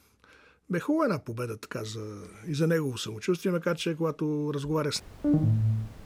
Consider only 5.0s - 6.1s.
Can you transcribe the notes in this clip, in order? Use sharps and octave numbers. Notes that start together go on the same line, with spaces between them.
D4
D#3
A2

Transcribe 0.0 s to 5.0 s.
бе хубава една победа така за, и за негово самочувствие, макар че когато разговарях с